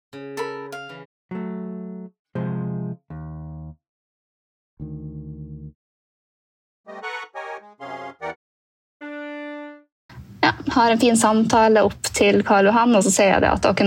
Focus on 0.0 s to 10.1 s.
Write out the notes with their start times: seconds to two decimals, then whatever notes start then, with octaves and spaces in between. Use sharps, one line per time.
0.13 C#3
0.37 A4 A#4 B5
0.72 F5
0.89 C#3 E3
1.31 F#3 A3
2.35 C3 F3 G#3 G#4 C5
3.10 D#2
4.80 D2 D#3
6.87 G3 A3 B3 G4 D#5
7.03 A4 B4 F#5 A#5 C#6 F#6
7.35 G4 A#4 C#5 D#5 G#5
7.61 G#3
7.80 F#2 C3 C#4 G#4 F5 C6
8.21 E2 E3 G4 A#4 D5 F#5
9.01 D4